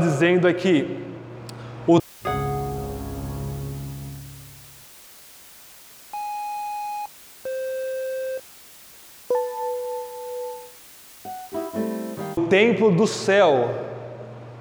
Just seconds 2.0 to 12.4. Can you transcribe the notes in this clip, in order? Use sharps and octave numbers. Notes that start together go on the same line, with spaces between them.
G#1 C#2 C#3 G#4 F#5
G#5
C5
B4 A5
F#5
D#4 E4 F#4 G4
G3 A3 C4 E4
D#3 G3 A#3 B4 F5 G5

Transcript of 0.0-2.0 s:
dizendo é que o